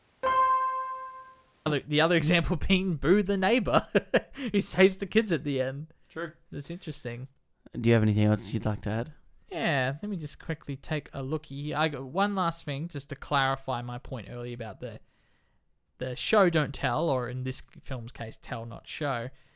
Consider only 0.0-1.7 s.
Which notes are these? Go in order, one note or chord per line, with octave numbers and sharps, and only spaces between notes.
C5 C6